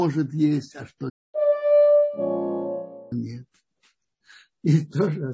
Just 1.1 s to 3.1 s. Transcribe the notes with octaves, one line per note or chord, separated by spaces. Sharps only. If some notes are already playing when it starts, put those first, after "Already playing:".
D5
A#2 F3 G#3 C#4 C#5